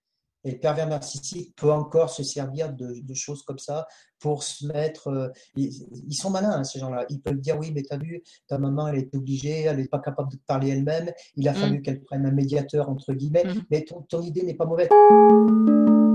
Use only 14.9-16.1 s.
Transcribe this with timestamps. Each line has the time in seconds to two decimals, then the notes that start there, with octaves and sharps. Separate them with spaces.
14.91 G#4 G#5
15.10 A3
15.30 A3
15.48 A3
15.67 D4
15.87 A3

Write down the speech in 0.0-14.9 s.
Et le pervers narcissique peut encore se servir de, de choses comme ça pour se mettre. Euh, ils, sont malins, hein, ces gens-là. Ils peuvent dire oui, mais t'as vu, ta maman, elle est obligée, elle n'est pas capable de parler elle-même. Il a fallu mm. qu'elle prenne un médiateur entre guillemets. Mm. Mais ton, ton idée n'est pas mauvaise.